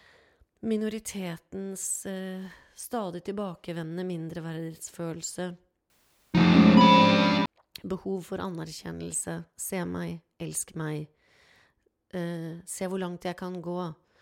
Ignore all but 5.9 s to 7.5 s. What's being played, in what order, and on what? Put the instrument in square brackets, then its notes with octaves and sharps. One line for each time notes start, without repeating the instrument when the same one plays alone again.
[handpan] F3 [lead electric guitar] A3 D#4
[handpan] G#3 C#4
[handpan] C4 [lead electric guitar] D4 B5